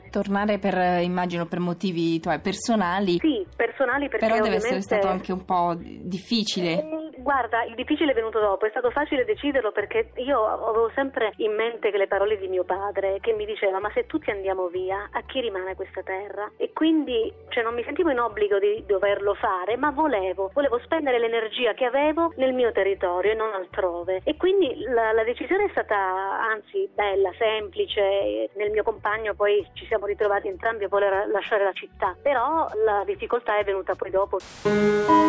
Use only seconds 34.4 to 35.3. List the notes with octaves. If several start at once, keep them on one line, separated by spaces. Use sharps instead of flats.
G#3
D#4 B5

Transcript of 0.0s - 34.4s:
Tornare per, immagino, per motivi tuoi personali? Sì, personali perché Però deve ovviamente... essere stato anche un po' difficile. Eh, Guarda, il difficile è venuto dopo, è stato facile deciderlo perché io avevo sempre in mente le parole di mio padre che mi diceva ma se tutti andiamo via, a chi rimane questa terra? E quindi cioè, non mi sentivo in obbligo di doverlo fare, ma volevo, volevo spendere l'energia che avevo nel mio territorio e non altrove. E quindi la, la decisione è stata anzi bella, semplice, nel mio compagno poi ci siamo ritrovati entrambi a voler lasciare la città, però la difficoltà è venuta poi dopo